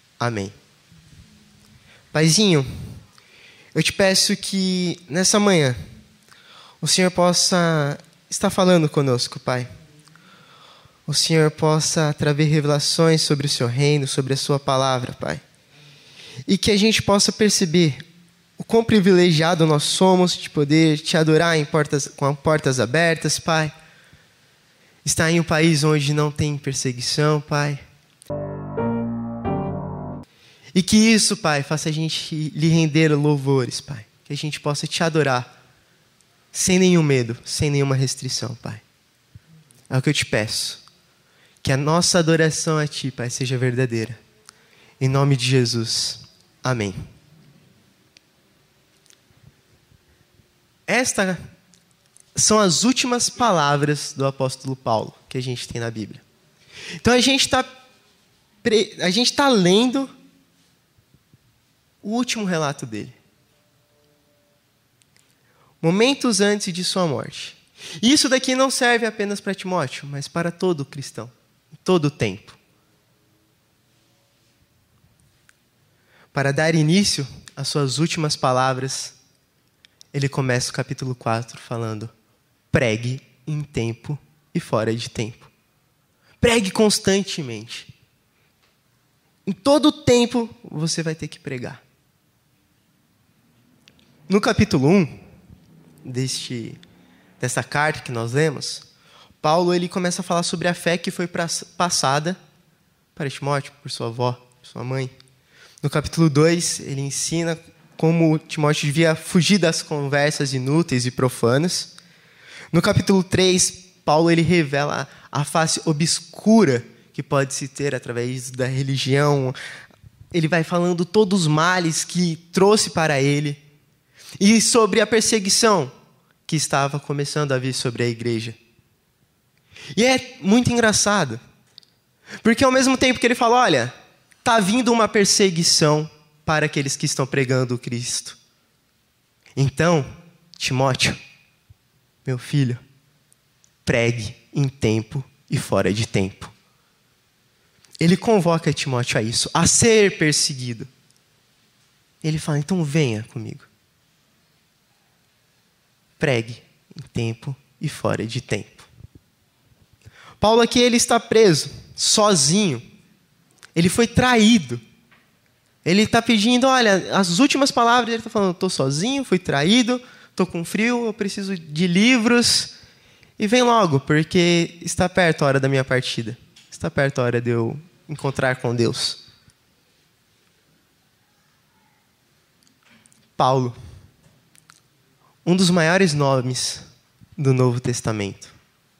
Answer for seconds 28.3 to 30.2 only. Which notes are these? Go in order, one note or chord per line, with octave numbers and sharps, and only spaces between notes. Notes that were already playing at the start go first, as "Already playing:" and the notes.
Already playing: G1 G2 D3
A#1 A#2 A#4
G1 F#2 D3 G4